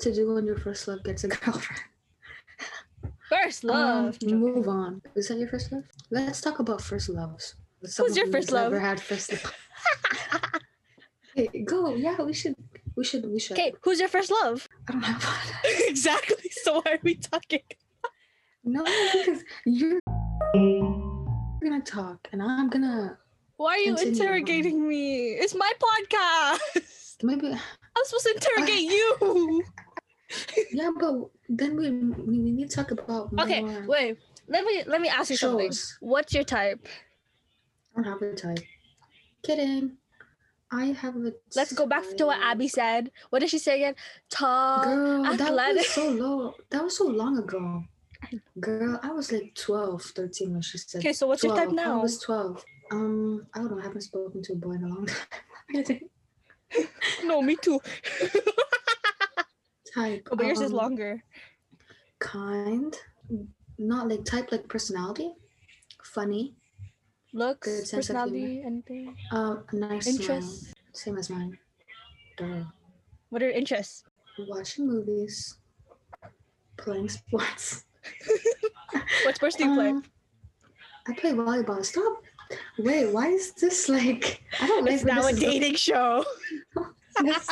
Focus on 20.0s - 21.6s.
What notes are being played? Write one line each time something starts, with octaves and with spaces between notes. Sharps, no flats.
A1
D#5
G3
C#2
A#1